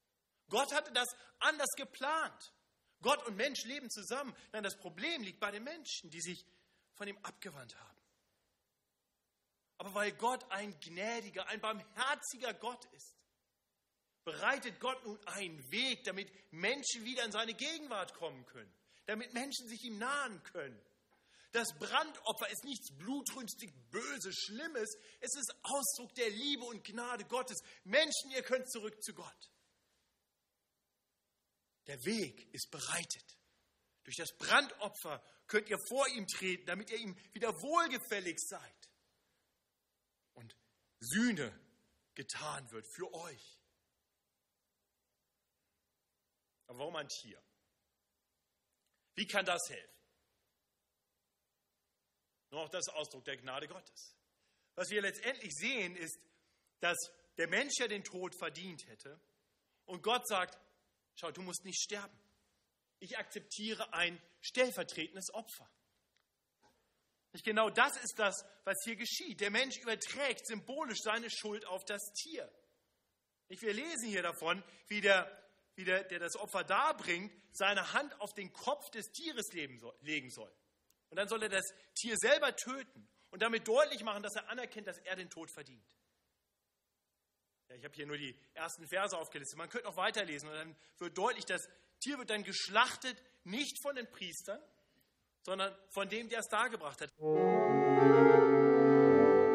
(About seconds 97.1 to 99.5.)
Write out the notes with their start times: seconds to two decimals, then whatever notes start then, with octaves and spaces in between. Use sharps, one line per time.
97.20 D#3
97.34 F#3 F#4 G#4
97.50 A3
97.65 C#3
97.81 C#3
97.95 C#3 G4 A4
98.10 C#3 G#4 A#4
98.26 C#3 G4 A4
98.41 C#3
98.56 B3
98.72 C#3
98.86 B3
99.02 G2
99.18 B3